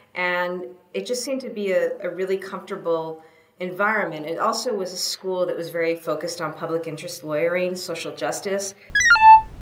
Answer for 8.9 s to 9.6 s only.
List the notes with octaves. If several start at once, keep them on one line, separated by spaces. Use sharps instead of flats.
G#6
B6
A#6
F6
A5